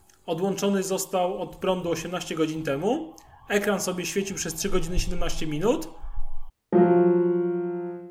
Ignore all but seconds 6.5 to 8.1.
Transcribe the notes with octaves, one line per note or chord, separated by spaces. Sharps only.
F3 F#3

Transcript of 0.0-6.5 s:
odłączony został od prądu 18 godzin temu, ekran sobie świecił przez 3 godziny 17 minut,